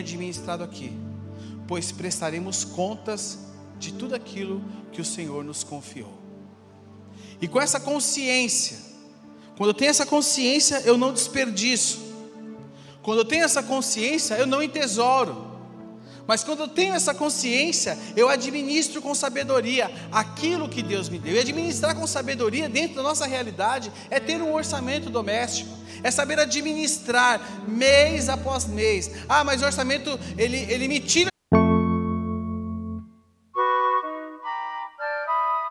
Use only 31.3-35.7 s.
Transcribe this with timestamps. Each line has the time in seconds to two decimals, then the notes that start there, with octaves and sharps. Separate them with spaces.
31.52 F2 A3 C#6
33.55 F#4 B4 C#6 D6
34.02 D#4
34.43 G5 A#5 B5 D6
34.99 D5 A5 F6 G6
35.26 E5 B5 D#6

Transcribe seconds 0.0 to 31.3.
administrado aqui, pois prestaremos contas de tudo aquilo que o Senhor nos confiou. E com essa consciência, quando eu tenho essa consciência, eu não desperdiço. Quando eu tenho essa consciência, eu não entesouro. Mas quando eu tenho essa consciência, eu administro com sabedoria aquilo que Deus me deu. E administrar com sabedoria dentro da nossa realidade é ter um orçamento doméstico, é saber administrar mês após mês. Ah, mas o orçamento ele, ele me tira